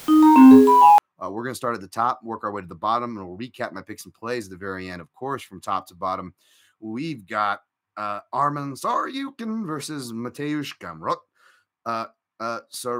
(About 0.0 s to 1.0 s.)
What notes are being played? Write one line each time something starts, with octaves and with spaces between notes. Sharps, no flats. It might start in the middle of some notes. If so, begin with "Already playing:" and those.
D#4
A#5
C4
G#4
B5
G#5